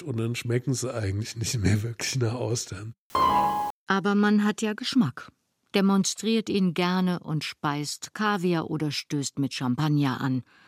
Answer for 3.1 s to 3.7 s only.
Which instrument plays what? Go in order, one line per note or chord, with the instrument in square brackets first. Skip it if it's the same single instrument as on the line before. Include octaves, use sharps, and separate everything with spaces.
[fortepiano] C6
B5
G#5